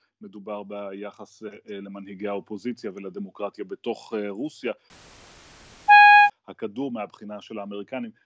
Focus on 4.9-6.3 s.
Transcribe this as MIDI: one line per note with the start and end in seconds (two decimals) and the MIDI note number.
5.88 6.25 80